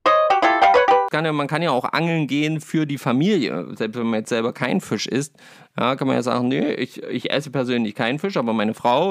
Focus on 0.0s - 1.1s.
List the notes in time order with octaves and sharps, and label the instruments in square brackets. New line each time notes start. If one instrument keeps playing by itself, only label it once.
[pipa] C5 C#5 D#5
F#4 G4
E4 F4 G4 A4
G3 F5 G5
B4 C#5 F#5
G4 B4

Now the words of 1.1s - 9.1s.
Kann ja, man kann ja auch angeln gehen für die Familie. Selbst wenn man jetzt selber kein Fisch isst, ja, kann man ja sagen, nee, ich, ich esse persönlich keinen Fisch, aber meine Frau